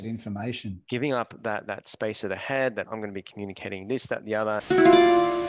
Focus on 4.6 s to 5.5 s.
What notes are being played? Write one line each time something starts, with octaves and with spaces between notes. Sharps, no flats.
F#4
E4
F4
D5